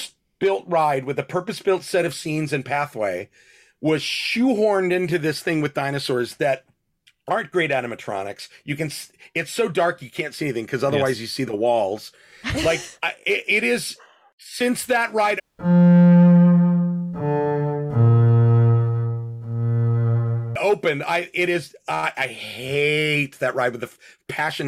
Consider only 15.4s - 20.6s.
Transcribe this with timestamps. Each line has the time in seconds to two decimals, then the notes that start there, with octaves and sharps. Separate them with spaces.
15.62 F3
17.16 D3
17.92 A#2
19.45 A#2